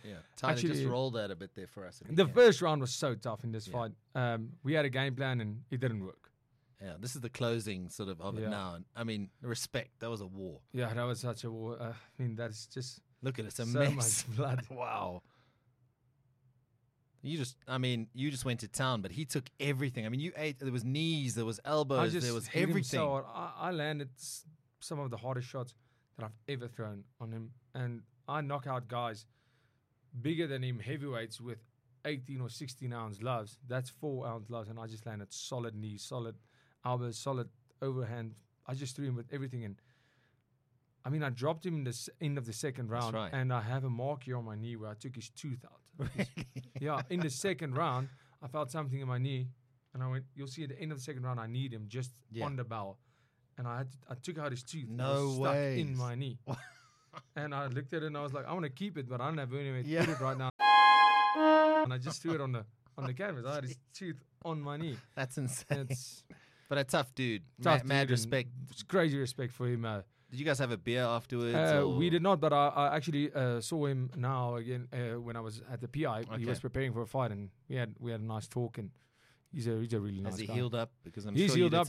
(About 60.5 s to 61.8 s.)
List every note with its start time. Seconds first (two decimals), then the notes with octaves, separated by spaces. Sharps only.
60.61 G#5 C6
61.37 D#4